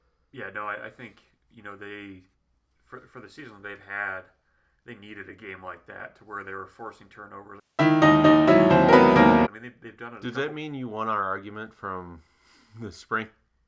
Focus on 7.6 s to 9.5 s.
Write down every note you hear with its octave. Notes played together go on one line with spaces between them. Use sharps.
D#3 E4 E5
D#2 D#4 D#5
D#2 D#4 D#5
F#3 E4 E5
D#2 C4 C5
A#4
F#3 B3 B4
D#2 A#3 A#4